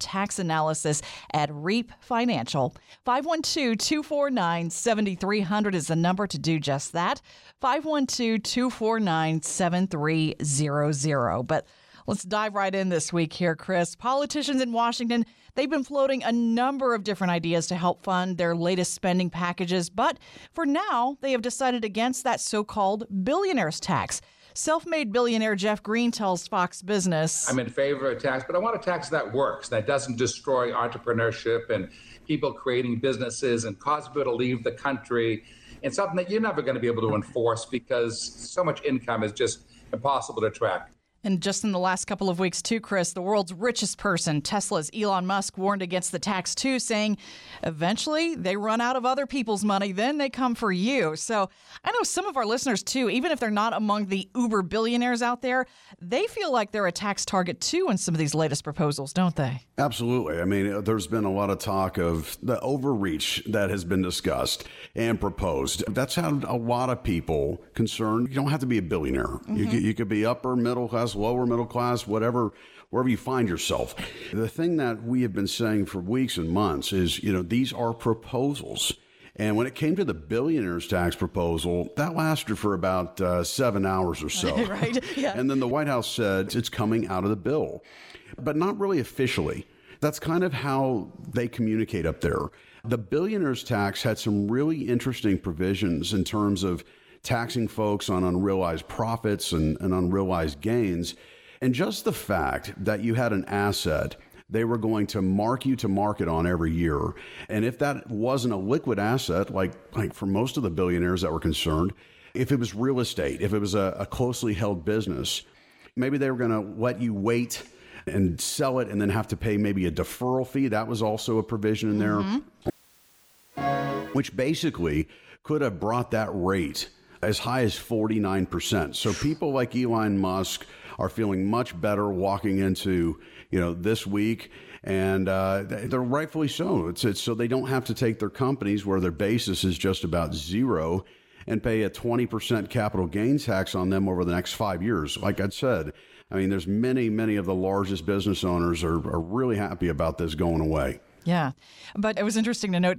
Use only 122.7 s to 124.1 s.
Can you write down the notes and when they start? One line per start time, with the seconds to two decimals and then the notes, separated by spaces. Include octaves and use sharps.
123.57 D2 C#3 D#4 G#4 B4 C#5 F5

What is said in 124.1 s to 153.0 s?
which basically could have brought that rate as high as 49%. So people like Elon Musk are feeling much better walking into, you know, this week. And uh, they're rightfully so. It's, it's so they don't have to take their companies where their basis is just about zero and pay a 20% capital gains tax on them over the next five years. Like I said, I mean, there's many, many of the largest business owners are, are really happy about this going away. Yeah. But it was interesting to note,